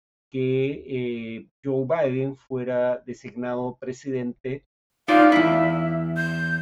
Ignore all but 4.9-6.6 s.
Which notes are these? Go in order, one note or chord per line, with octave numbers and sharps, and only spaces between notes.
D#4 F4 D5 F5
E2 E4 E5
G6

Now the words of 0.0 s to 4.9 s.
que eh, Joe Biden fuera designado presidente